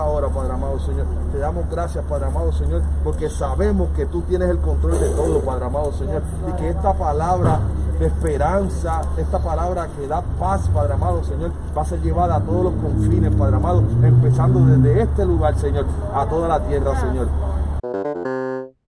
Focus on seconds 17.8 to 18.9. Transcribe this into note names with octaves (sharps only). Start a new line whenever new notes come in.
B2
G2
D3
F2
C3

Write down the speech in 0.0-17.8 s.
hora, Padre amado, Señor. Te damos gracias, Padre amado, Señor, porque sabemos que tú tienes el control de todo, Padre amado, Señor. Y que esta palabra de esperanza, esta palabra que da paz, Padre amado, Señor, va a ser llevada a todos los confines, Padre amado, empezando desde este lugar, Señor, a toda la tierra, Señor.